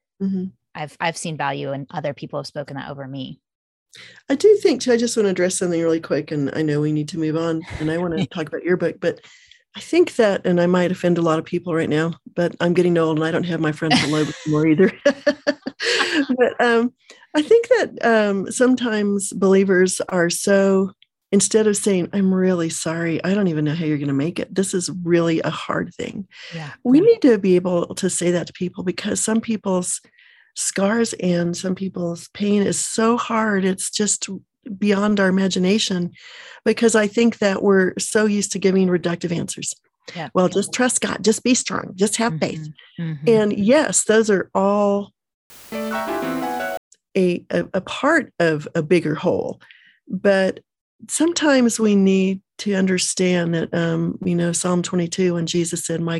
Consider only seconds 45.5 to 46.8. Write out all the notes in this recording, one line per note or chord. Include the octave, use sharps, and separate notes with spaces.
A3 A4 D5
E5 G5 A#5 C#6 E6 F#6
D4 E4 F4 G4 E5 G#5
E3 B3 C4
B4 F#5 G#5
C#5 E5 F#5 F#6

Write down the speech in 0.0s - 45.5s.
Mm-hmm. I've I've seen value and other people have spoken that over me. I do think too, I just want to address something really quick and I know we need to move on and I want to talk about your book, but I think that, and I might offend a lot of people right now, but I'm getting old and I don't have my frontal lobe anymore either. but um, I think that um, sometimes believers are so instead of saying, I'm really sorry, I don't even know how you're going to make it. This is really a hard thing. Yeah. We need to be able to say that to people because some people's scars and some people's pain is so hard. It's just beyond our imagination because I think that we're so used to giving reductive answers. Yeah. Well, just trust God, just be strong, just have mm-hmm. faith. Mm-hmm. And yes, those are all